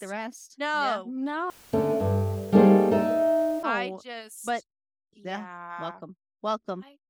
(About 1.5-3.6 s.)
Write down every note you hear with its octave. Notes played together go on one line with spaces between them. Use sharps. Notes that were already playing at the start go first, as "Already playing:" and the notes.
D3 A3 C#4
G2
G3 A3 A#3 D#4 G#4 C5
D#4 D5 E5